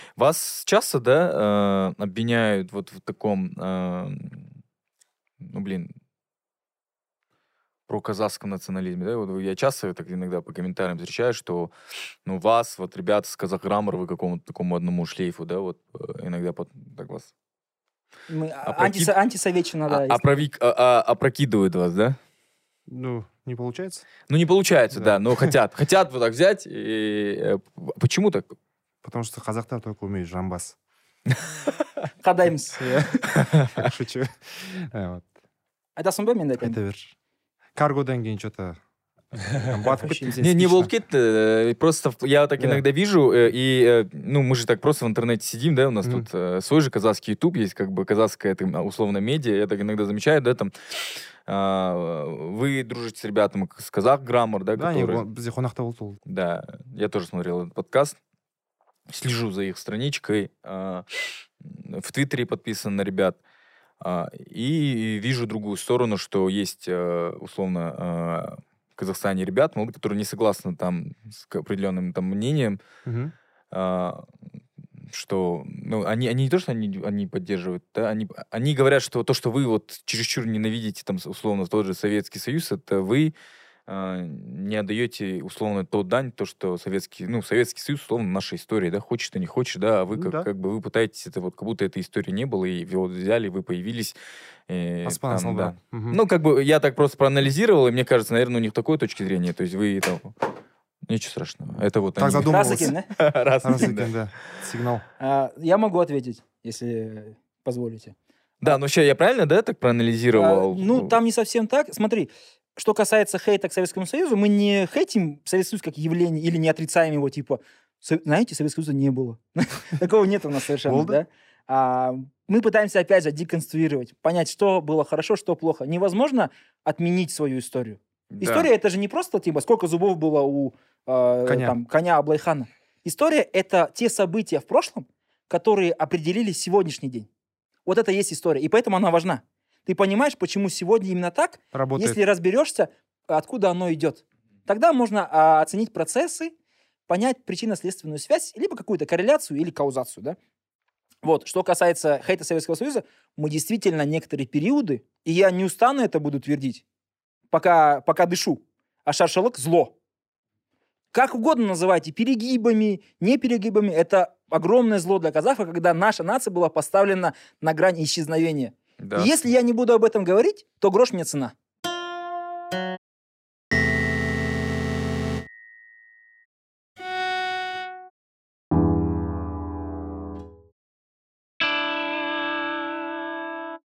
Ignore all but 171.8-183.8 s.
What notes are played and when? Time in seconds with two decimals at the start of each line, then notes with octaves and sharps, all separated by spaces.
171.84 F4
172.72 F#3
173.71 E2 C3 A3 A#6 B6
177.02 F#4
178.71 E2 G2 E3
181.61 D4 E4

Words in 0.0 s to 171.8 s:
Вас часто, да, э, обвиняют вот в таком, э, ну, блин, про казахском национализме, да? Вот я часто так иногда по комментариям встречаю, что, ну, вас, вот, ребята с казахграммар, вы какому-то такому одному шлейфу, да, вот, э, иногда под- так вас Мы А антиса- антисоветчина, да. а- есть. опрови- а- а- опрокидывают вас, да? Ну, не получается. Ну, не получается, Да. да, но хотят. Хотят вот так взять. И, э, почему так? Потому что қазақтар только умеют жамбас. Қадаймыз. Шучу. Э, вот. айтасың ба мен де айтайын айта берші каргодан кейін что то батып Вообще кетті Не, не спично. болып кетті. э, Просто в- я так Да. иногда вижу, э, и, э, ну, мы же так просто в интернете сидим, да, у нас Мгм. тут э, свой же казахский YouTube есть, как бы казахская, там, условно, медиа. Я так иногда замечаю, да, там, а, вы дружите с ребятами с казах граммар, да, да ол- бізде қонақта болды ол Да, я тоже смотрел этот подкаст. Слежу за их страничкой. а, В Твиттере подписан на ребят. а, И вижу другую сторону, что есть, э, условно, э, в Казахстане ребят, которые не согласны там с определенным там мнением, Мгм. Что, ну, они, они не то, что они, они поддерживают, да, они, они говорят, что то, что вы вот чересчур ненавидите, там, условно, тот же Советский Союз, это вы а, не отдаете, условно, тот дань, то, что Советский, ну, Советский Союз, условно, наша история, да, хочешь ты, не хочешь, да, а вы Ну как, да. как бы, вы пытаетесь это вот, как будто этой истории не было, и вот взяли, вы появились. э, аспан там, да. Мгм. Ну, как бы, я так просто проанализировал, и мне кажется, наверное, у них такой точки зрения, то есть вы там... Ничего страшного. Это вот Так они- задумывался. Да? Екен, да. сигнал А, Я могу ответить, если позволите. Да, ну сейчас я правильно, да, так проанализировал? А, ну, там не совсем так. Смотри, что касается хейта к Советскому Союзу, мы не хейтим Советский Союз как явление или не отрицаем его, типа, «Со- знаете, Советского Союза не было. Такого нет у нас совершенно, да? А, Мы пытаемся, опять же, деконструировать, понять, что было хорошо, что плохо. Невозможно отменить свою историю. Да. История это же не просто типа сколько зубов было у э, Коня. там, коня Аблайхана. История это те события в прошлом, которые определили сегодняшний день. Вот это и есть история, и поэтому она важна. Ты понимаешь, почему сегодня именно так, работает если разберешься, откуда оно идет. Тогда можно а, оценить процессы, понять причинно-следственную связь, либо какую-то корреляцию или каузацию, да? Вот, что касается хейта Советского Союза, мы действительно некоторые периоды, и я не устану это буду твердить, пока, пока дышу, а шаршалык– зло. Как угодно называйте, перегибами, не перегибами, это огромное зло для казахов, когда наша нация была поставлена на грань исчезновения. Да. И Если я не буду об этом говорить, то грош мне цена.